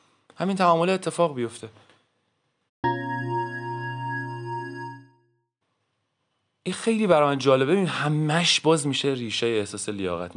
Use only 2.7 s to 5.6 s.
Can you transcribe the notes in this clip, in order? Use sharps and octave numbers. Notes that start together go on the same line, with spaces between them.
B2 C#4 F4 A#5 G#6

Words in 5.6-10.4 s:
این خیلی برای من جالبه. ببین همش باز میشه ریشه احساس لیاقت.